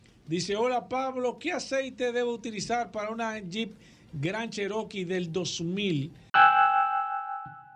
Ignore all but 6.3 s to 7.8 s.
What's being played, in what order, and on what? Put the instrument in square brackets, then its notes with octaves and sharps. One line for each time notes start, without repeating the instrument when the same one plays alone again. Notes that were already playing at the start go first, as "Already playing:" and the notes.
[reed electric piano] G5 G#5 E6 F#6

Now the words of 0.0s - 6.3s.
dice: Hola Pablo, ¿qué aceite debo utilizar para una Jeep Grand Cherokee del 2000